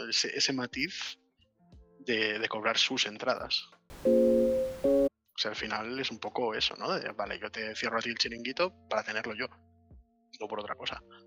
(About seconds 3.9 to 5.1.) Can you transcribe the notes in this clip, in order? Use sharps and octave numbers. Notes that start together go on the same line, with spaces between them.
A#3 C#4 F4 G#4 C5
C#4 G#4 C#5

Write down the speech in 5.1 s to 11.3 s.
O sea, al final es un poco eso, ¿no? vale, yo te cierro a ti el chiringuito para tenerlo yo, no por otra cosa.